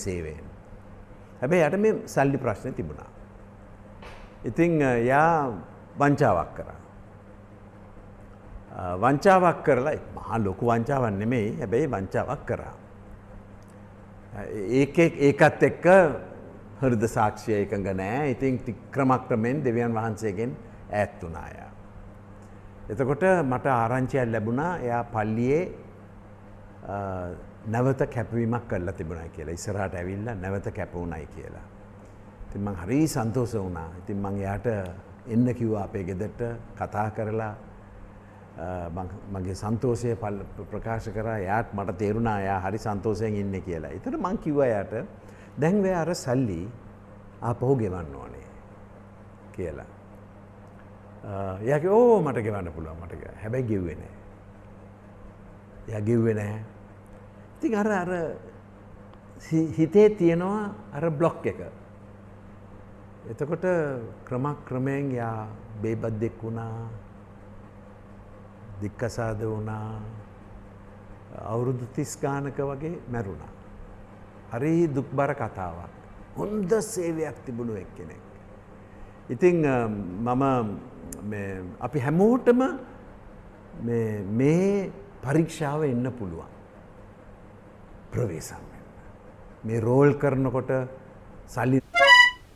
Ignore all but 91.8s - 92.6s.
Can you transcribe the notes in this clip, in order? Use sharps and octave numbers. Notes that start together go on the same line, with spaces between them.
F5
C#5
B5